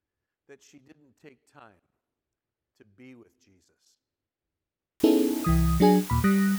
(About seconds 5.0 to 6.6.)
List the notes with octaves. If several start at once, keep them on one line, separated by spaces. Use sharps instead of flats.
B3 C#4 D#4 E4 G#4 A4
C2 E3 D#6
F#3 D4 G#4 G#5
D#2 A#2 B5
G3 D#6 F#6 A#6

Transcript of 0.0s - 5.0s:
that she didn't take time to be with Jesus.